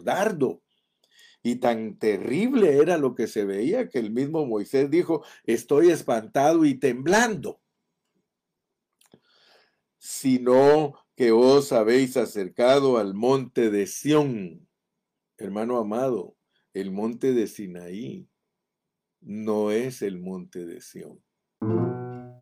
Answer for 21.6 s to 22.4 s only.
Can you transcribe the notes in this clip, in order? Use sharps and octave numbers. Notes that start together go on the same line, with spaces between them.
A2
F3
B2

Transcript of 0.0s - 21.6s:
dardo. Y tan terrible era lo que se veía que el mismo Moisés dijo, estoy espantado y temblando. Sino que os habéis acercado al monte de Sión, hermano amado, el monte de Sinaí no es el monte de Sión.